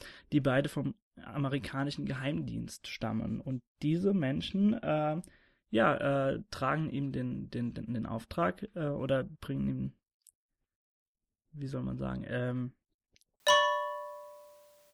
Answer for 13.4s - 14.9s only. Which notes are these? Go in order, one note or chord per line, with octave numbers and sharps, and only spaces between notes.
D5 B5 C#6